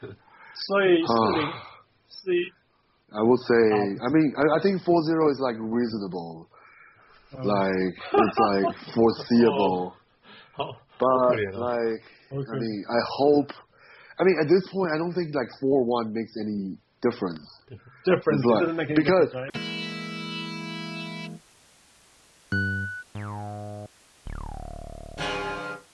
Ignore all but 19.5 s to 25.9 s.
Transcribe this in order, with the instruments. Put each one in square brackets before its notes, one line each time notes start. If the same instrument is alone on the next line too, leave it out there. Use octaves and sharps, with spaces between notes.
[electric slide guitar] E3 G#3 A#3 [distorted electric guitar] E4
[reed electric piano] G2 [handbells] F#6
[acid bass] G#2
D1
[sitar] G2 C#3 F3